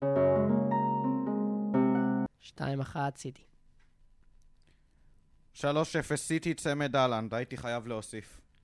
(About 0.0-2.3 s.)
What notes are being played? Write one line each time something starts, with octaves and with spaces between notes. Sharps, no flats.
C#3
F#2
G#3
A#3
A#5
C4
G#3
C3
F#5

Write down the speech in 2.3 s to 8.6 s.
2-1 סיטי. 3-0 סיטי צמד אהלנד, הייתי חייב להוסיף.